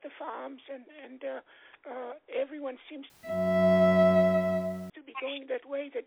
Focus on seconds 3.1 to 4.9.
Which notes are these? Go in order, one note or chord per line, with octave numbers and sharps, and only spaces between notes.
F#2 E5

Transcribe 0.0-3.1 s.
the farms and and uh, uh, everyone seems